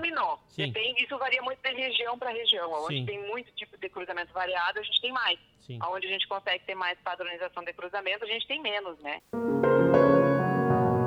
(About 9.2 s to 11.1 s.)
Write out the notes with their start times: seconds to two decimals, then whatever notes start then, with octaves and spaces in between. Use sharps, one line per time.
9.33 A#3
9.48 C#3
9.63 C#3 A#4 C5
9.79 F3
9.93 A3 B4 C#5
10.09 C#3
10.24 C#3
10.39 F#3
10.55 A#3
10.70 B2
10.86 B2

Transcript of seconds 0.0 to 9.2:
terminou. Sim. Depende- isso varia muito de região para região. Onde Sim. tem muito tipo de cruzamento variado, a gente tem mais. Sim. Onde a gente consegue ter mais padronização de cruzamento, a gente tem menos, né?